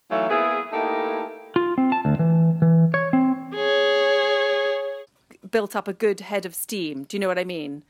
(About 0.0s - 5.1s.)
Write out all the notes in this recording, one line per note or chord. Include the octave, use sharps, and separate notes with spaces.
E3 F#3 A3 D#4 E5 F5
A#3 B3 E4 G#4
A3 A#3 D#4 E4 G4 A4
F4
C4
A5
D2
E3
E3
C#5
C4
G#4 C#5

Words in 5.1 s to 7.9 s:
built up a good head of steam. Do you know what I mean?